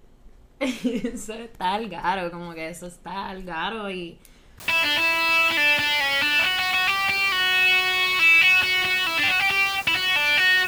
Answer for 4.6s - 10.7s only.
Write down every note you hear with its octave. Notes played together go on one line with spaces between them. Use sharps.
E4
D4
E4
E4
D4
D4
C#4
D4
E4
F#4
F#4
F#4
G4
G4
F#4
E4
F#4
F#4
F#4
E4
D4
G4
F#4
G4
G4
E4
F#4
D4
F#4